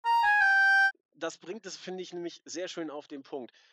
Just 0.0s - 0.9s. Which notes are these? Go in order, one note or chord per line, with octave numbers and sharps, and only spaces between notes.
A#5
G#5
G5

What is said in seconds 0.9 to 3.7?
das bringt es, finde ich, nämlich sehr schön auf den Punkt